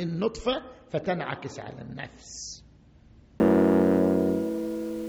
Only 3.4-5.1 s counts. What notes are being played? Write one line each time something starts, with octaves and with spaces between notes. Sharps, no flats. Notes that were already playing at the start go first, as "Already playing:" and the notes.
Already playing: F#2 A3 E4 B4